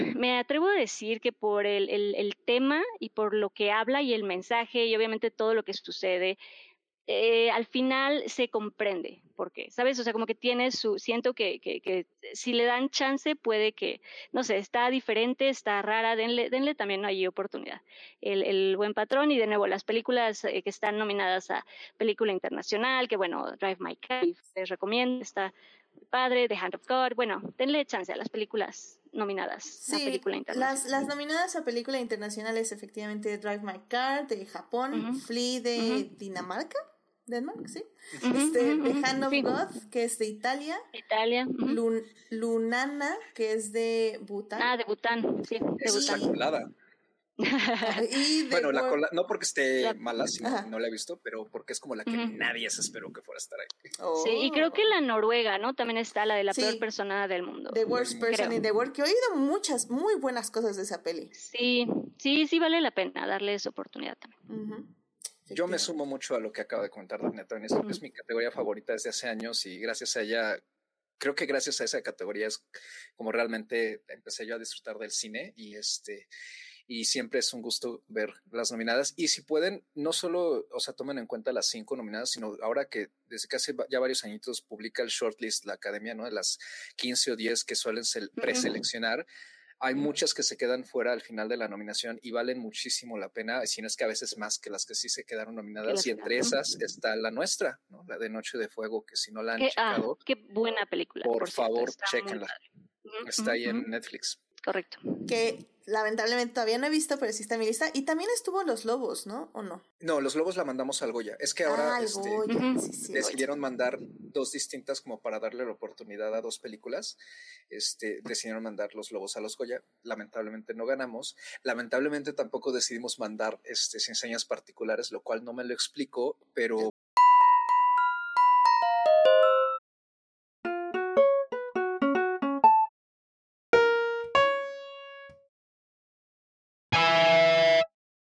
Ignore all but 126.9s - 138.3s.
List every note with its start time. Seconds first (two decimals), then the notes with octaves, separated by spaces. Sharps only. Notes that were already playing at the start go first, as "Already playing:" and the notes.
127.17 B5
127.41 A#5
127.69 B5
127.98 F6
128.37 B5
128.66 A#5
128.82 F5
129.06 D#5
129.25 C5
129.43 E6
130.65 F4
130.94 F#4
131.17 C#5
131.52 B4
131.75 F#4
132.02 C#4
132.15 F#4
132.42 C#4
132.64 A5
133.73 A#4
134.35 C#5
136.93 E5 G#5